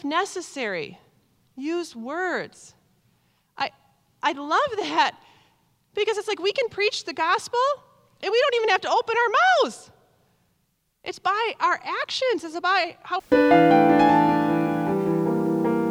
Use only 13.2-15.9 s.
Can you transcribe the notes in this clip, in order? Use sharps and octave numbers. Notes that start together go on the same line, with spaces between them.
D4 B4
E3 F5
A3 G5
D4
G#5
E3 A5
D4
E3
E3
G3
E3
A#3
E3
A#3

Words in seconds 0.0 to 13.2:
necessary, use words. I, I love that because it's like we can preach the gospel and we don't even have to open our mouths. It's by our actions, it's by how